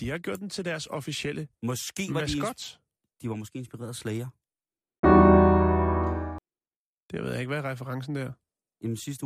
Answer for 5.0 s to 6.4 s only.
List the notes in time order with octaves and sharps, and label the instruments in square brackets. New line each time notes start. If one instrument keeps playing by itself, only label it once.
[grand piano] E2 G3 D#4 F#4 D5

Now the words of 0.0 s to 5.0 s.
de har gjort den til deres officielle Måske var de, maskot. de var måske inspireret af Slayer.